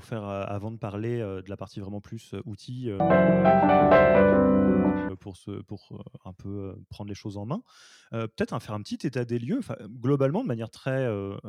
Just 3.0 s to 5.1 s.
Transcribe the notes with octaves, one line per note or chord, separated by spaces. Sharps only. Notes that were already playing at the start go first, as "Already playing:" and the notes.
Already playing: F#1 E3 D5 F#5
F#2 C5 E5
F#1
G3 E5 G5
D4
D5 F#5
D2
C5 E5
D2
G2 B4 D5
C4
G2
F#3
D4